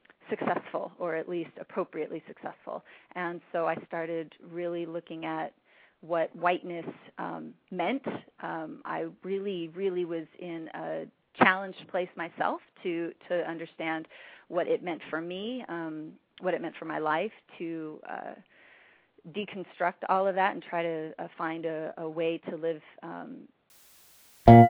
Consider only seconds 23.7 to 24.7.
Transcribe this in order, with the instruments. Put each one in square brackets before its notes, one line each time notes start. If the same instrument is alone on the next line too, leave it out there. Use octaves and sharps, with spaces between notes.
[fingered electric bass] A#2 [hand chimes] F5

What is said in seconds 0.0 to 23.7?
successful or at least appropriately successful. And so I started really looking at what whiteness um, meant. Um, I really, really was in a challenged place myself to to understand what it meant for me, um, what it meant for my life, to uh, deconstruct all of that and try to uh, find a, a way to live um,